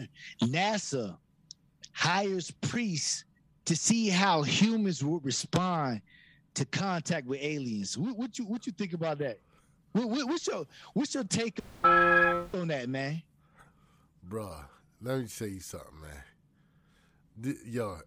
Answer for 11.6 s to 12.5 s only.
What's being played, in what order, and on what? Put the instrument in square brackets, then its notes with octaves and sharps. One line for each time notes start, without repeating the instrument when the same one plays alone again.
[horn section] F3 [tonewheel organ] G#5 [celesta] E6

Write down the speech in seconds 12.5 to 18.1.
on that, man? Bruh, let me tell you something, man. Yo,